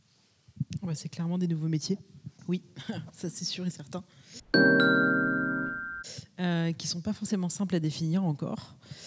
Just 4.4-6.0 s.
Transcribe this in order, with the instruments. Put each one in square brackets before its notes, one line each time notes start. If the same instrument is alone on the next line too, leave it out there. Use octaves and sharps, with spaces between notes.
[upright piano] C3 D#3 G3 A#3 C#4 [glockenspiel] G6
[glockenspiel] F6